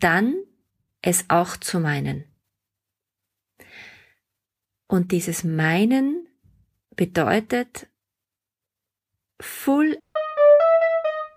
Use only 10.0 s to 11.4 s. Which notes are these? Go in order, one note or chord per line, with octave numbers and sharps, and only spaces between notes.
D#5
D5
E5
E5
D#5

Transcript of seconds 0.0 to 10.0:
dann es auch zu meinen. Und dieses Meinen bedeutet Full